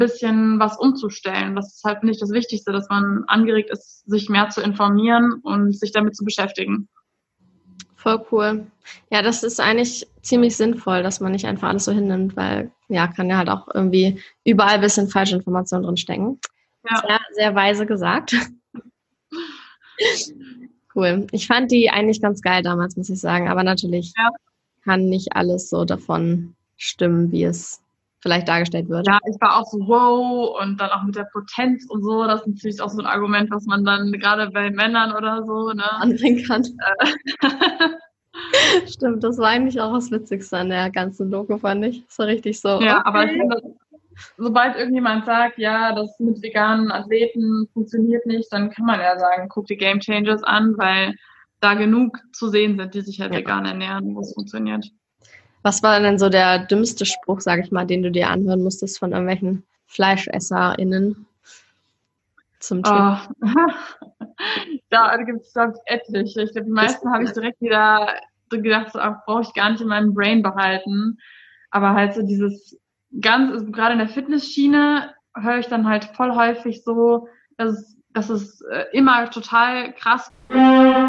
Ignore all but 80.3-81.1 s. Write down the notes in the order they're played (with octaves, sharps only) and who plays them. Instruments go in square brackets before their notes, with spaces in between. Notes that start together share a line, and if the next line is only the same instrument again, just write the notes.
[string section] C4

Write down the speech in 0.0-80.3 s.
bisschen was umzustellen. Das ist halt nicht das Wichtigste, dass man angeregt ist, sich mehr zu informieren und sich damit zu beschäftigen. Voll cool. Ja, das ist eigentlich ziemlich sinnvoll, dass man nicht einfach alles so hinnimmt, weil ja, kann ja halt auch irgendwie überall ein bisschen falsche Informationen drin stecken. Ja. Sehr, sehr weise gesagt. cool. Ich fand die eigentlich ganz geil damals, muss ich sagen. Aber natürlich ja. kann nicht alles so davon stimmen, wie es vielleicht dargestellt wird. Ja, ich war auch so, wow, und dann auch mit der Potenz und so, das ist natürlich auch so ein Argument, was man dann gerade bei Männern oder so, ne, anbringen kann. Äh. Stimmt, das war eigentlich auch das Witzigste an der ganzen Doku, fand ich. Das war richtig so. Ja, okay. aber ich finde, sobald irgendjemand sagt, ja, das mit veganen Athleten funktioniert nicht, dann kann man ja sagen, guck die Game Changers an, weil da genug zu sehen sind, die sich halt ja. vegan ernähren, wo es funktioniert. Was war denn so der dümmste Spruch, sage ich mal, den du dir anhören musstest von irgendwelchen FleischesserInnen zum Thema? Oh. da gibt es, glaube ich, etliche. Ich glaube, die meisten habe ich direkt wieder gedacht, so, brauche ich gar nicht in meinem Brain behalten. Aber halt so dieses ganz, also gerade in der Fitnessschiene höre ich dann halt voll häufig so, dass es, dass es äh, immer total krass